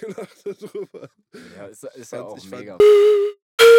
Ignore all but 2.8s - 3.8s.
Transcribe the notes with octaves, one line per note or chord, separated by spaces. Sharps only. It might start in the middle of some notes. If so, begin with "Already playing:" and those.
Already playing: G#4
A#4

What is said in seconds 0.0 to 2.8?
gelacht darüber. Ja, ist, ist ja auch mega